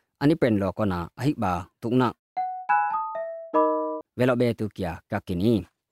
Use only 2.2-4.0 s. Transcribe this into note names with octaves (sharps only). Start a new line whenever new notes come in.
F#5
G#5 B5 E6 F#6 G#6 E7
A5 D#6
E5
D#4 A#4 D#5 B5 D6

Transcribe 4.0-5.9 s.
ဝဲလော်ဘဲတူကီယာကကိနီ